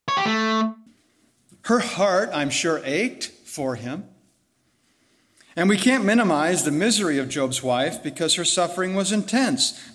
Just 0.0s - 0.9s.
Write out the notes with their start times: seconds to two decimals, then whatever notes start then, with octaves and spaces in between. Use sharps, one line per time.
0.08 C#5
0.17 G4
0.25 A3